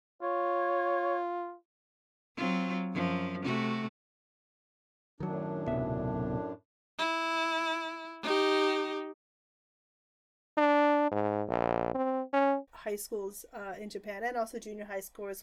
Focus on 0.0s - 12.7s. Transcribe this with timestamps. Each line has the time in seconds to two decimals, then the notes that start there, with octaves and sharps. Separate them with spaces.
0.22 F4 C#5
2.36 F#3 C4 F4
2.93 F#2 F3 F#3
3.43 C3 A3 F#4
5.20 F#2 A2 D#3 F#3 D4
5.68 D1 B1 C3 B3 E5
6.98 E4
8.23 D#4 G4
10.58 D4
11.12 G#2
11.48 A#1
11.95 C4
12.33 C#4